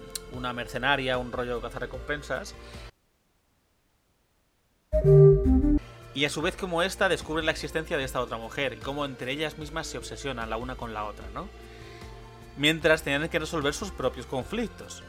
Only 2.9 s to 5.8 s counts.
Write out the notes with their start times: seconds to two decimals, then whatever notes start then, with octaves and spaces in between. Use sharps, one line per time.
4.93 A1 D#5
5.04 D3 G4
5.32 G#1
5.45 C#2 C4
5.61 D#1 D4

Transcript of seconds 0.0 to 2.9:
una mercenaria, un rollo de recompensas